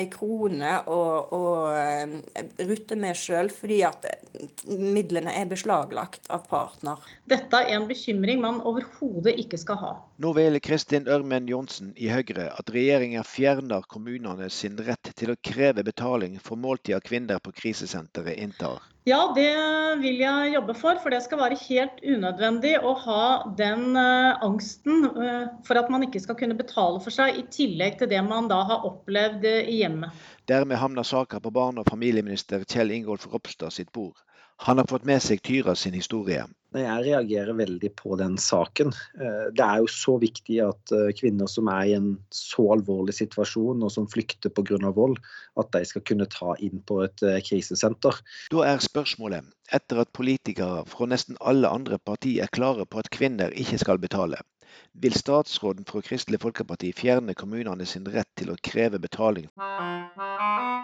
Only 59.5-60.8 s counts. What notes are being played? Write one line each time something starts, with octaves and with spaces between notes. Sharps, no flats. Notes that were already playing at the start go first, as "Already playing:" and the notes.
G3
F3
G3
G#3
B3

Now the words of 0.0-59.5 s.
ei krone å, å eh, rutte med sjøl, fordi at midlene er beslaglagt av partner. Dette er en bekymring man overhodet ikke skal ha. Nå vil Kristin Ørmen Johnsen i Høyre at regjeringen fjerner kommunene sin rett til å kreve betaling for måltider kvinner på krisesenteret inntar. Ja, det vil jeg jobbe for. For det skal være helt unødvendig å ha den uh, angsten uh, for at man ikke skal kunne betale for seg, i tillegg til det man da har opplevd uh, i hjemmet. Dermed havner saka på barne- og familieminister Kjell Ingolf Ropstad sitt bord. Han har fått med seg Tyra sin historie. Jeg reagerer veldig på den saken. Eh, det er jo så viktig at eh, kvinner som er i en så alvorlig situasjon og som flykter pga. vold, at de skal kunne ta inn på et eh, krisesenter. Da er spørsmålet, etter at politikere fra nesten alle andre partier er klare på at kvinner ikke skal betale, vil statsråden fra Kristelig Folkeparti fjerne kommunene sin rett til å kreve betaling